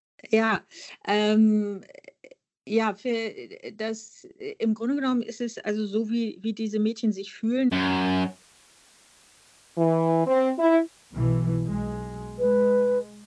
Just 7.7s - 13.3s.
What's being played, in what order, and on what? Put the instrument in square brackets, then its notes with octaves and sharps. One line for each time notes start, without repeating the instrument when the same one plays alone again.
[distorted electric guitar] F#2
[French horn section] E3
C4
E4
[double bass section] B1 B2 E3
B1 G#3
[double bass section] G#3 [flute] B4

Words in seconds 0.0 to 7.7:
Ja, ähm, ja, für das im Grunde genommen ist es also so, wie, wie diese Mädchen sich fühlen.